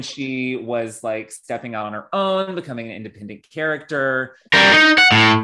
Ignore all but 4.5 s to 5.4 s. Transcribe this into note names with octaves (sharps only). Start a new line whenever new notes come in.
G3 A#4
D#4
F#5
A2